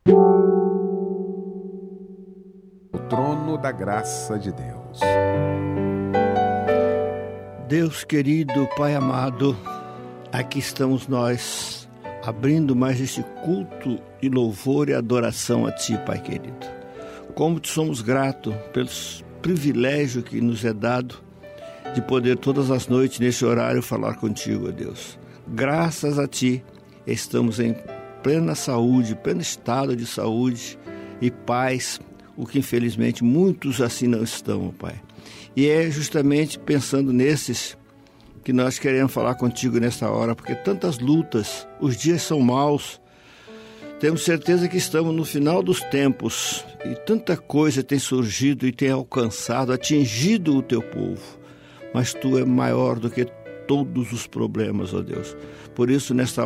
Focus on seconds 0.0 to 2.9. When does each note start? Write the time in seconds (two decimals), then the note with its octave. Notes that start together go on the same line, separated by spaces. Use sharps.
0.06 F#3 G3 F#4 G4 A4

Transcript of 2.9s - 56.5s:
ao trono da graça de Deus. Deus querido, Pai amado, aqui estamos nós, abrindo mais este culto de louvor e adoração a Ti, Pai querido. Como te somos gratos pelos privilégio que nos é dado de poder todas as noites nesse horário falar contigo, ó Deus. Graças a ti estamos em plena saúde, pleno estado de saúde e paz, o que infelizmente muitos assim não estão, Pai. E é justamente pensando nesses que nós queremos falar contigo nesta hora, porque tantas lutas, os dias são maus, temos certeza que estamos no final dos tempos e tanta coisa tem surgido e tem alcançado, atingido o teu povo. Mas tu é maior do que todos os problemas, ó Deus. Por isso, nesta